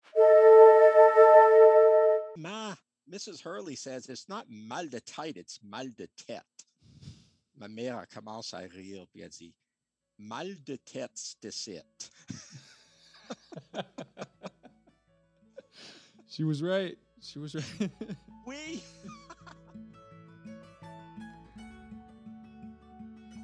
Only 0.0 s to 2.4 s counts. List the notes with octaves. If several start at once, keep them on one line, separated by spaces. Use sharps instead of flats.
A4 D#5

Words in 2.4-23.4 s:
ma, Mrs. Hurley says it's not mal de tête, it's mal de tête. Ma mère a commencé à rire, puis elle dit, Mal de tête, c'est it. She was right. oui!